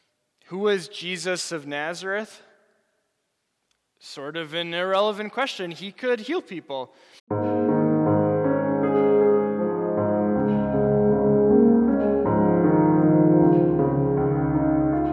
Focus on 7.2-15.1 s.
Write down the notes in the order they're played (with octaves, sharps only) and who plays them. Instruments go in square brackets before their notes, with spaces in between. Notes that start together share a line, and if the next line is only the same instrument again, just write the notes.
[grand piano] G#2 [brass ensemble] A#3
[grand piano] D#3
[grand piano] G#2 [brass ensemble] G#3
[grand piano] C#4
G#4
G#4
[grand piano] F3 [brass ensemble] G#3
[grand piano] G#2
[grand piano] C#2 [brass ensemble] G#3
[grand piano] C#3
[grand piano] C#3 [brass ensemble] G#3
[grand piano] C#2 [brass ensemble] A#3
[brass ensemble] G#3 [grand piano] C#4
[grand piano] G#2 [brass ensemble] F3
[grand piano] D#3
D#3
C#2
C#3
[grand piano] C#2 [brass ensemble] D#3
[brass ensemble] C#3 [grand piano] D#4
[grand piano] F4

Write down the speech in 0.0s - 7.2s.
Who was Jesus of Nazareth? Sort of an irrelevant question. He could heal people,